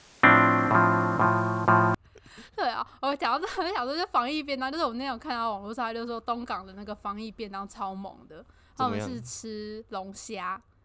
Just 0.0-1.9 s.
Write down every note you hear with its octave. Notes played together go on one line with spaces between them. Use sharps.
A2 F3 C4 D4
A2 F3
A2 F3
A2 F3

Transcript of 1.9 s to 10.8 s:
对啊，我讲到这很想说，就防疫便当，就是我们那天有看到网络上，他就说东港的那个防疫便当超猛的，他们是吃龙虾，然